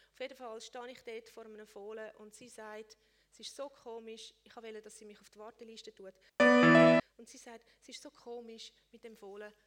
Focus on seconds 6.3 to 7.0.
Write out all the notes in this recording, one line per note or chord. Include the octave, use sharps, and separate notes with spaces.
B3 D5
E3
E5